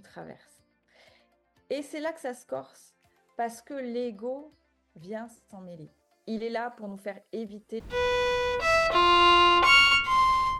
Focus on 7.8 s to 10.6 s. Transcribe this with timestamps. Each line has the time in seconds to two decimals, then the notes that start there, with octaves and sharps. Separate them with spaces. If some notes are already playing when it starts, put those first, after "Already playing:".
7.91 B4
8.61 E5
8.92 F4
9.64 C#6 F6
10.06 C6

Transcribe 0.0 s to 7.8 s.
traverse. Et c'est là que ça se corse, parce que l'ego vient s'en mêler. Il est là pour nous faire éviter